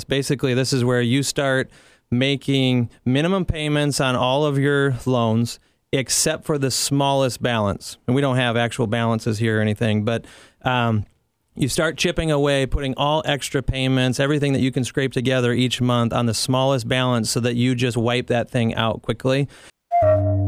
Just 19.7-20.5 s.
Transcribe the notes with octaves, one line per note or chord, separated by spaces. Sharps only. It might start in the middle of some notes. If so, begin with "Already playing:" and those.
F5
G2 D#5